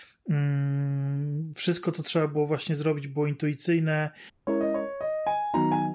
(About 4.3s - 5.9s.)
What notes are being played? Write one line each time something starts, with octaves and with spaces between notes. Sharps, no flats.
G#3 C#4 E4 A#4 C#5
D#5
C#5
D#5
G#5
D#3 F#3 B3 D#4 F#4 A#5
G#5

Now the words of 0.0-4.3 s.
Mm, wszystko, co trzeba było właśnie zrobić, było intuicyjne,